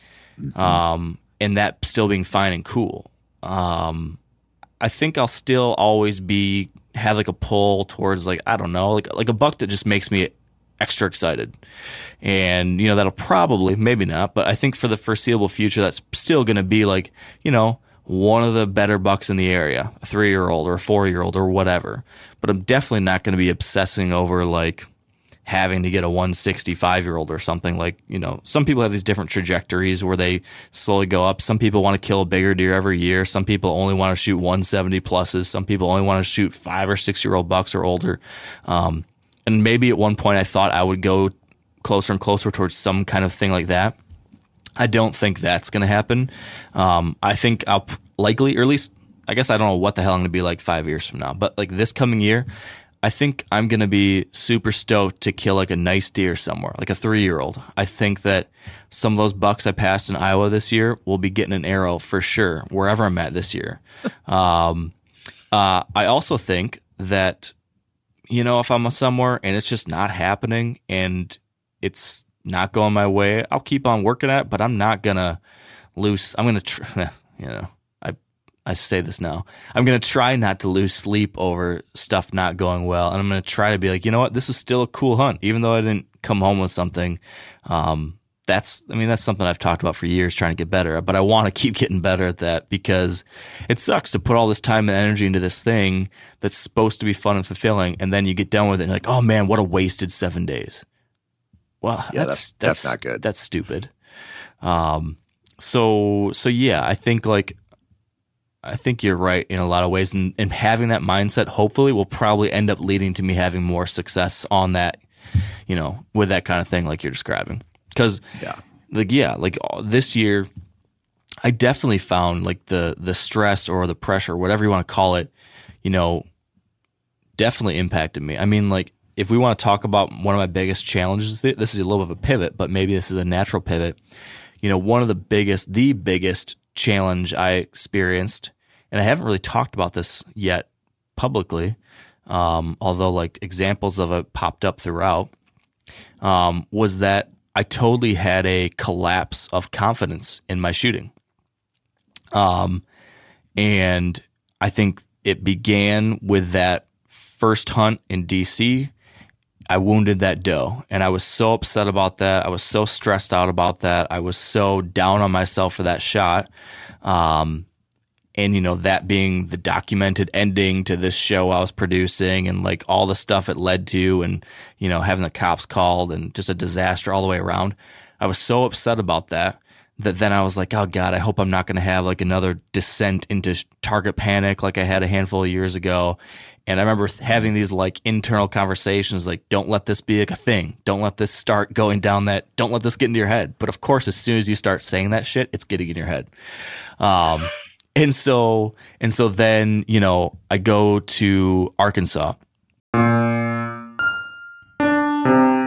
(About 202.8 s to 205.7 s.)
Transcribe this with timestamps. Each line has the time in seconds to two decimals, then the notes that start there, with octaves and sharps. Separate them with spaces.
202.94 A#2
203.99 F6
204.80 D4
205.25 C3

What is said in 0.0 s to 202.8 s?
um, and that still being fine and cool. Um, I think I'll still always be have like a pull towards like I don't know, like like a buck that just makes me extra excited, and you know that'll probably maybe not, but I think for the foreseeable future that's still going to be like you know one of the better bucks in the area, a three year old or a four year old or whatever. But I'm definitely not going to be obsessing over like having to get a 165 year old or something like you know some people have these different trajectories where they slowly go up. Some people want to kill a bigger deer every year. Some people only want to shoot 170 pluses. Some people only want to shoot five or six year old bucks or older. Um, and maybe at one point i thought i would go closer and closer towards some kind of thing like that i don't think that's going to happen um, i think i'll likely or at least i guess i don't know what the hell i'm going to be like five years from now but like this coming year I think I'm going to be super stoked to kill like a nice deer somewhere, like a three year old. I think that some of those bucks I passed in Iowa this year will be getting an arrow for sure, wherever I'm at this year. um, uh, I also think that, you know, if I'm somewhere and it's just not happening and it's not going my way, I'll keep on working at it, but I'm not going to lose. I'm going to, tr- you know, I I say this now. I'm going to try not to lose sleep over stuff not going well. And I'm going to try to be like, you know what? This is still a cool hunt, even though I didn't come home with something. Um, that's, I mean, that's something I've talked about for years trying to get better, at, but I want to keep getting better at that because it sucks to put all this time and energy into this thing that's supposed to be fun and fulfilling. And then you get done with it and like, oh man, what a wasted seven days. Well, Yeah, that's, that's- that's not good. That's stupid. Um, so, so yeah, I think like, I think you're right in a lot of ways, and, and having that mindset hopefully will probably end up leading to me having more success on that, you know, with that kind of thing like you're describing. Because, Yeah. like, yeah, like uh, this year, I definitely found like the the stress or the pressure, whatever you want to call it, you know, definitely impacted me. I mean, like, if we want to talk about one of my biggest challenges, this is a little bit of a pivot, but maybe this is a natural pivot. You know, one of the biggest, the biggest challenge I experienced, and I haven't really talked about this yet publicly, um, although like examples of it popped up throughout, um, was that I totally had a collapse of confidence in my shooting. Um, and I think it began with that first hunt in DC. I wounded that doe and I was so upset about that. I was so stressed out about that. I was so down on myself for that shot. Um, and you know, that being the documented ending to this show I was producing and like all the stuff it led to and, you know, having the cops called and just a disaster all the way around. I was so upset about that that then I was like, oh God, I hope I'm not going to have like another descent into target panic like I had a handful of years ago. And I remember having these like internal conversations like, don't let this be like a thing. Don't let this start going down that, don't let this get into your head. But of course, as soon as you start saying that shit, it's getting in your head. Um, and so, and so then, you know, I go to Arkansas